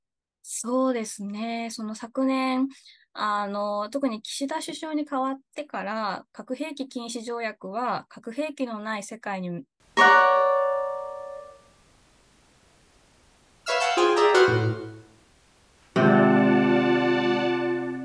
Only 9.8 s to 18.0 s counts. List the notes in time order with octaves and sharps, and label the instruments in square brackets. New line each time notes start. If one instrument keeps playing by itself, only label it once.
[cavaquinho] A#4 C#5 D5 F#5
[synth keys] B4 C#5 E5 F5 E6 F6
F5 F#5 A5 E6 G6
F4 G#4 C5 G5 G#5
G#4 D5 E5 G5 A#5
F#4 B4 C5 F#5 C6 F6
A2
[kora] C3 C4 [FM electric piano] D#3 G#3 [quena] F4 [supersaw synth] D5 F#5 A5